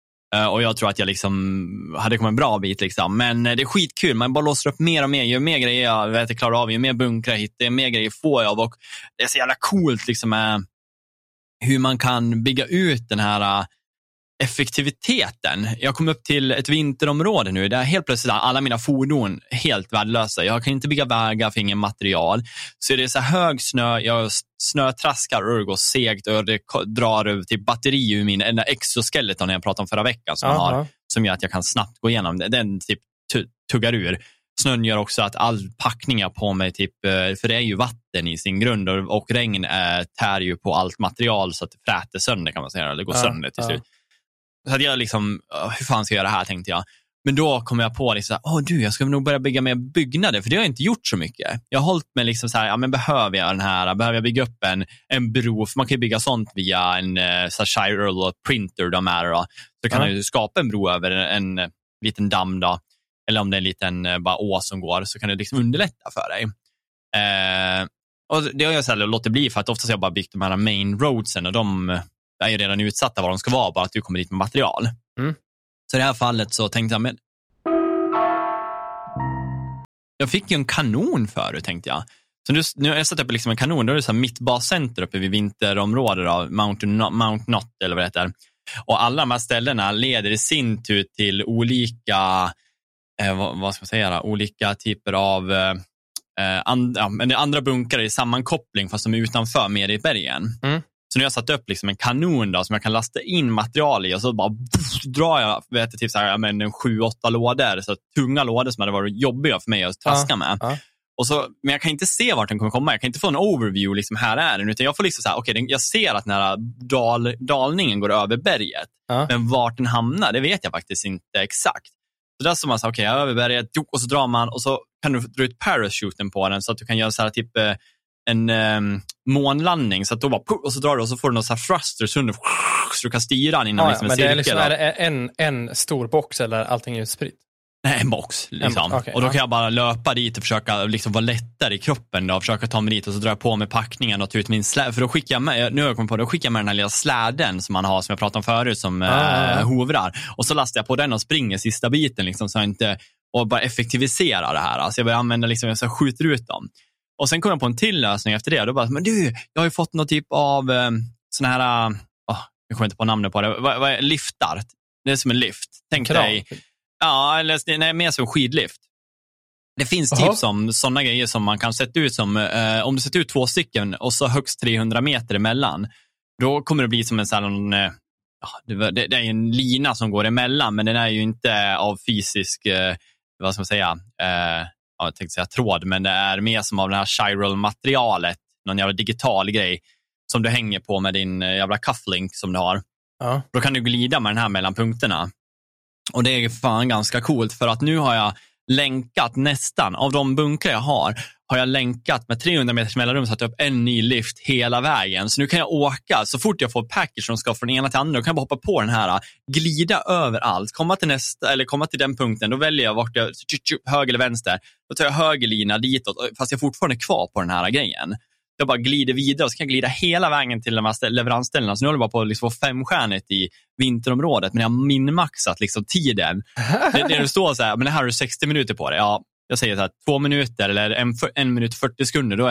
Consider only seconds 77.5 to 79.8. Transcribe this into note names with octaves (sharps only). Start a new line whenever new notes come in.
E4 F#4 E5 D#6
E5 F5 A5 B5 C#6 E6
C2 A#5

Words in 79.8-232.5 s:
jag fick ju en kanon förut, tänkte jag. Så nu, nu har jag satt upp liksom en kanon, då är det så här mitt bascenter uppe vid vinterområdet, då, Mount, Mount Not eller vad det heter. Och alla de här ställena leder i sin tur till olika, eh, vad, vad ska man säga, olika typer av eh, eh, and, ja, andra bunkrar i sammankoppling fast de är utanför mer i bergen. Mm. Så nu har jag satt upp liksom en kanon då, som jag kan lasta in material i och så bara pff, drar jag vet, typ så här, ja, men en sju, åtta lådor, så tunga lådor som hade varit jobbiga för mig att traska med. ja. Och så, men jag kan inte se vart den kommer komma. Jag kan inte få en overview, liksom, här är den, utan jag får liksom så här, den- jag ser att den här dal, dalningen går över berget. Ja. Men vart den hamnar, det vet jag faktiskt inte exakt. Så där står man så här, okej, jag är över berget, och så drar man och så kan du dra ut parachuten på den så att du kan göra så här, typ eh, en um, månlandning. Så att då bara, puff, och så drar du och så får du någon så här thrusters under, så du kan styra den inom Ja, liksom, ja, en men det är, cirkel. liksom, är det en, en stor box eller allting är utspritt? Nej, en box. Liksom. box, okej, och då ja. kan jag bara löpa dit och försöka liksom, vara lättare i kroppen. Då, och försöka ta mig dit och så drar jag på mig packningen och tar ut min släde. För då skickar jag med, nu har jag kommit på det, då skickar jag med den här lilla släden som man har, som jag pratade om förut, som Ah, ja, ja. eh, hovrar. Och så lastar jag på den och springer sista biten liksom, så jag inte, och bara effektivisera det här. Alltså jag börjar använda, liksom, jag skjuter ut dem. Och sen kom jag på en till lösning efter det. Då bara, men du, jag har ju fått någon typ av eh, sån här, åh, jag kommer inte på namnet på det, vad, vad liftar. Det är som en lift. Tänk Kran? dig, Ja, eller nej, mer som skidlift. Det finns typ som sådana grejer som man kan sätta ut som, eh, om du sätter ut två stycken och så högst 300 meter emellan, då kommer det bli som en sån, eh, det, det, det är en lina som går emellan, men den är ju inte av fysisk, eh, vad ska man säga, eh, ja, jag tänkte säga tråd, men det är mer som av det här chiral-materialet, någon jävla digital grej som du hänger på med din eh, jävla cufflink som du har. Ja. Då kan du glida med den här mellan punkterna. Och det är fan ganska coolt för att nu har jag länkat nästan, av de bunkrar jag har, har jag länkat med 300 meters mellanrum satt upp en ny lift hela vägen. Så nu kan jag åka så fort jag får package som ska från ena till andra. Då kan jag bara hoppa på den här, glida överallt, komma till nästa eller komma till den punkten. Då väljer jag vart jag, höger eller vänster. Då tar jag högerlina ditåt, fast jag fortfarande är kvar på den här grejen. Jag bara glider vidare och så kan jag glida hela vägen till de här leveransställena. Så nu håller jag bara på att liksom få femstjärnigt i vinterområdet, men jag har minmaxat liksom tiden. det, det står så här, men det här har du 60 minuter på det. Ja, jag säger så här, två minuter eller en, en minut 40 sekunder, då är